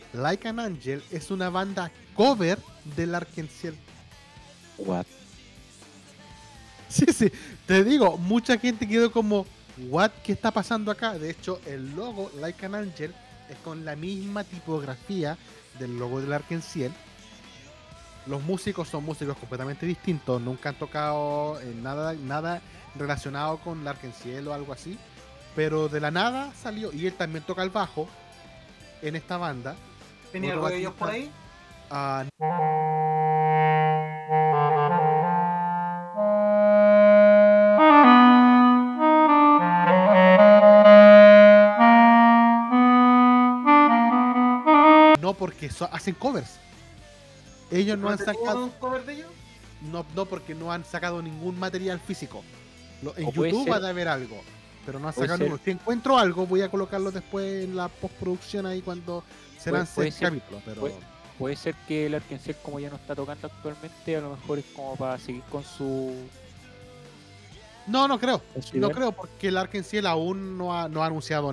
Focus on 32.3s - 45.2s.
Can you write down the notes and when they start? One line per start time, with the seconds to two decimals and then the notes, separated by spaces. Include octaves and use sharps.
32.41 D#3
32.50 F3
32.59 D#3
34.29 D#3
34.53 D3
34.70 D#3
34.76 D3
34.89 F3
34.99 D#3
35.23 F3
36.16 G#3
37.79 D#4
37.91 D4
38.04 B3
38.96 D#4
39.28 D4
39.60 F3
39.86 F3
39.90 F#3
40.07 G#3
40.14 F#3
40.37 G#3
40.61 G#3
40.84 G#3
41.78 A#3
42.71 B3
43.65 D4
43.89 A#3
44.11 B3
44.34 B3
44.66 D#4
44.74 D4
44.83 D#4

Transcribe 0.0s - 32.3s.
Like an Angel, es una banda cover del Arkenciel. What? Sí, sí, te digo, mucha gente quedó como, ¿what? ¿Qué está pasando acá? De hecho, el logo Like an Angel es con la misma tipografía del logo del Arkenciel. Los músicos son músicos completamente distintos, nunca han tocado en nada, nada relacionado con el Arkenciel o algo así. Pero de la nada salió, y él también toca el bajo en esta banda. ¿Tenía algo de ellos por ahí? Ah,